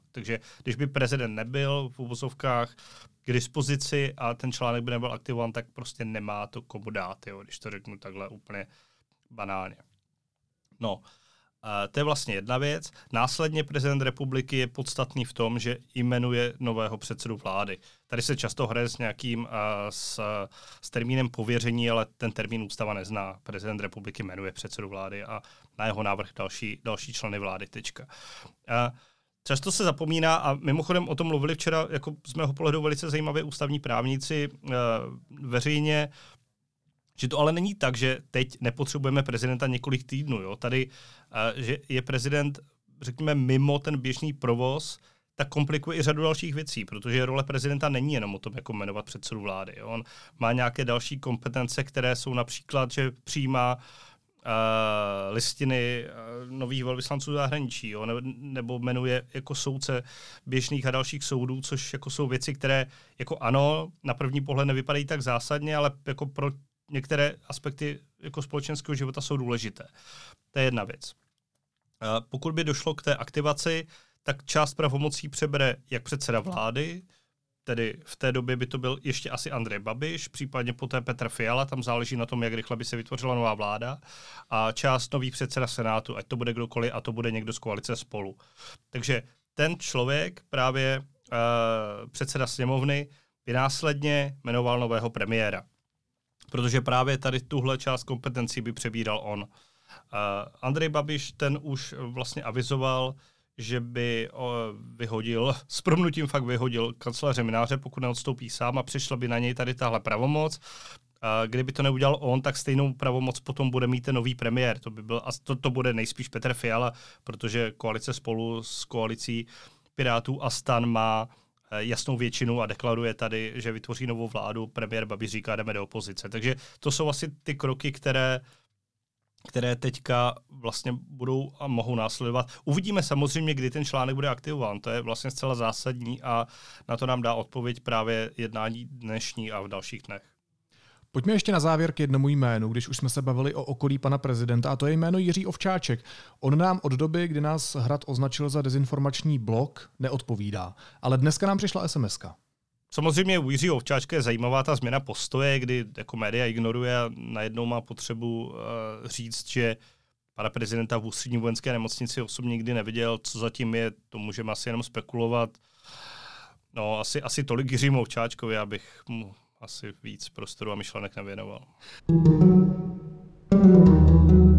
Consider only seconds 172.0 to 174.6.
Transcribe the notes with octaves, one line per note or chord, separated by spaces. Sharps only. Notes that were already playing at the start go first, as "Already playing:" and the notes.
E3
D#3
F#3
G3
F#3
E3
D#2 D#3
E3
F#3